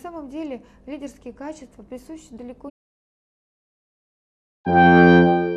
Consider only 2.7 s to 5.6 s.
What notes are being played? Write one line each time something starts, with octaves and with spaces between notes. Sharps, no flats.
F2 G5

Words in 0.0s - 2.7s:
самом деле лидерские качества присущи далеко